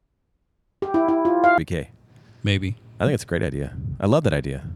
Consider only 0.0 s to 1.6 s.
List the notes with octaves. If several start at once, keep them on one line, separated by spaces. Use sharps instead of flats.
G4
E4
E4
F4
F5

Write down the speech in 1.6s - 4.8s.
IBK. Maybe I think it's a great idea. I love that idea.